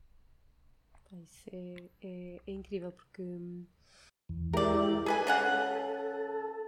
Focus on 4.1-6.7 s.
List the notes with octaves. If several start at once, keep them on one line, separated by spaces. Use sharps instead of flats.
E2
G#3 E4 G4 A#4 D5
G#4 A4 B4 G#5
C#3 C#4 F#5